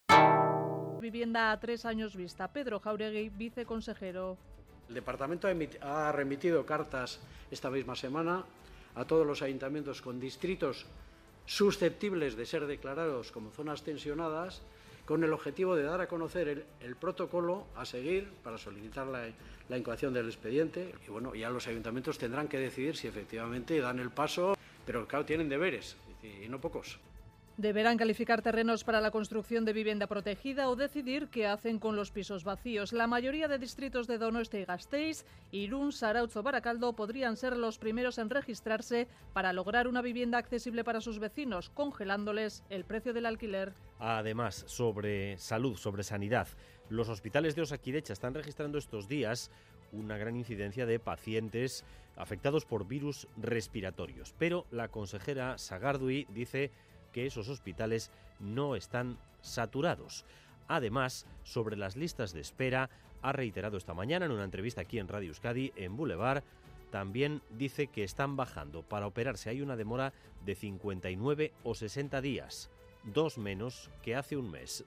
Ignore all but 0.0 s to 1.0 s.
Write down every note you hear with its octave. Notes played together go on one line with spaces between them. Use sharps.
B2 D#3 G3 E4 A4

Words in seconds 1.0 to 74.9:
vivienda a tres años vista. Pedro Jauregui, viceconsejero. El departamento ha emiti- ha remitido cartas esta misma semana a todos los ayuntamientos con distritos susceptibles de ser declarados como zonas tensionadas con el objetivo de dar a conocer el, el protocolo a seguir para solicitar la, la incoación del expediente. Y bueno, ya los ayuntamientos tendrán que decidir si efectivamente dan el paso, pero claro, tienen deberes, y no pocos. Deberán calificar terrenos para la construcción de vivienda protegida o decidir qué hacen con los pisos vacíos. La mayoría de distritos de Donostia y Gasteiz, Irún, Sarautz o Baracaldo podrían ser los primeros en registrarse para lograr una vivienda accesible para sus vecinos, congelándoles el precio del alquiler. Además, sobre salud, sobre sanidad, los hospitales de Osakidecha están registrando estos días una gran incidencia de pacientes afectados por virus respiratorios. Pero la consejera Sagardui dice que esos hospitales no están saturados. Además, sobre las listas de espera, ha reiterado esta mañana en una entrevista aquí en Radio Euskadi, en Boulevard, también dice que están bajando. Para operarse hay una demora de 59 o 60 días, dos menos que hace un mes.